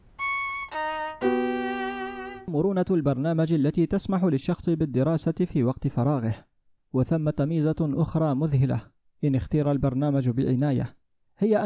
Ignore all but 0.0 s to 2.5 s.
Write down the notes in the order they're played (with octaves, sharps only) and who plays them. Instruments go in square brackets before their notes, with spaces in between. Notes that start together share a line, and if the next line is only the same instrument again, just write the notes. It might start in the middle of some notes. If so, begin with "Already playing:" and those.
[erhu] C#6
D#4
[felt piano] B3 F#4 [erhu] G4